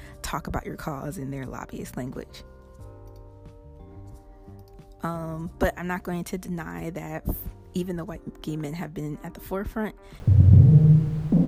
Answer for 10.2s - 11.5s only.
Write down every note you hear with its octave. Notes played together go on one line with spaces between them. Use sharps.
F2
F#2
B2
D3
D#3
E3